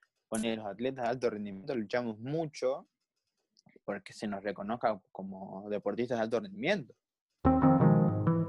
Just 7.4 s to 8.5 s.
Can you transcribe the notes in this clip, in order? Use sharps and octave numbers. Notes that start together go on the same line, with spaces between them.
D#2 C4
F1 F2 D#3 C4
B2 D#3 F3 G#3
G#2
E3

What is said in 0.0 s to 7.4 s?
con los atletas de alto rendimiento luchamos mucho porque se nos reconozca como deportistas de alto rendimiento.